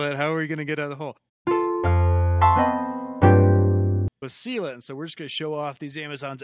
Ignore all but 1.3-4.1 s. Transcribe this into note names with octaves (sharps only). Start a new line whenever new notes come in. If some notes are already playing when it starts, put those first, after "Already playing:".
F4 A4
F2 F5 F6
E5 F5 A5 C6 C#6 E6
B3 C4 D#5 B5
G2 F#3 A3 C4 F4 G4